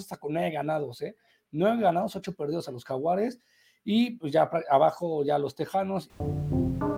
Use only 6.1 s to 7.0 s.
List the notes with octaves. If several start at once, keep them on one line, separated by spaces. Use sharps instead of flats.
G1 F2 D3
G1 F2 C3
G#3 D4